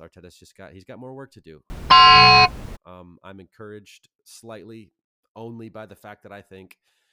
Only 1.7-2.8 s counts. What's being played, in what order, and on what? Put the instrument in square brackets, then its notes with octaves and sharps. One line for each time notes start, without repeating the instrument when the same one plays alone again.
[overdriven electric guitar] F#5 C6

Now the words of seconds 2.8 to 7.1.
Um, I'm encouraged slightly only by the fact that I think